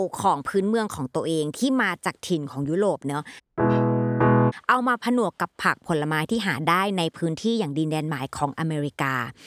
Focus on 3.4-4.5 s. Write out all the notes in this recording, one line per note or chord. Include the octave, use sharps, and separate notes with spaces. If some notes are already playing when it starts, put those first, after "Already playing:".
B2 G#3 E4
B2 G#3 E4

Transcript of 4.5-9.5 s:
เอามาผนวกกับผักผลไม้ที่หาได้ในพื้นที่อย่างดินแดนหมายของอเมริกา